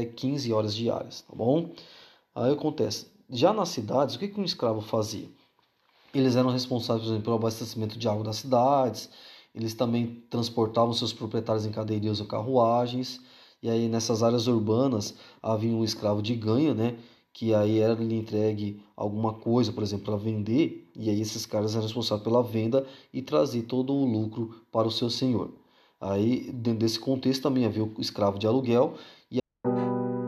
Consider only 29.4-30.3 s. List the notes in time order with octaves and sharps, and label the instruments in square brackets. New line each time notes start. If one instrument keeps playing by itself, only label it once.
[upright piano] B2 G3 B3